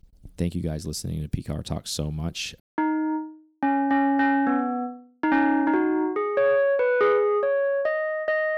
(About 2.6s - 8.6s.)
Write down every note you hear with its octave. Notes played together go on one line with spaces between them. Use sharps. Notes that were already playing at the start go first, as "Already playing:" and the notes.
D#4
C#4
C#4
C#4
B3
D#4
C#4
D#4
F#4
G#4
C#5
B4
G#4
C#5
D#5
D#5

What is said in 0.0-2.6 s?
Thank you guys listening to PCAR Talk so much.